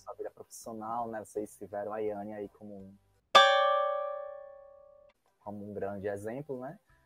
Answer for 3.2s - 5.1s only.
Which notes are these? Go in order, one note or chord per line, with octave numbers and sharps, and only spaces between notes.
C#5 D5 G5 D6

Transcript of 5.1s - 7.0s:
como um grande exemplo, né?